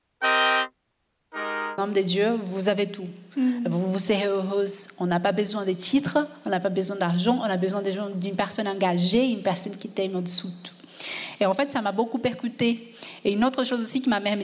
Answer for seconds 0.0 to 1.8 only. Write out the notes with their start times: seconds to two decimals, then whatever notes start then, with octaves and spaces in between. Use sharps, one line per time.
0.21 C4 G4 A#4 D#5 G5
1.33 G#3 D#4 G4 A#4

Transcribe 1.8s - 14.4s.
homme de Dieu, vous avez tout. Vous, vous serez heureuse. On n'a pas besoin de titres, on n'a pas besoin d'argent, on a besoin d'une personne engagée, une personne qui t'aime au-dessous de tout. Et en fait, ça m'a beaucoup percuté. Et une autre chose aussi que ma mère me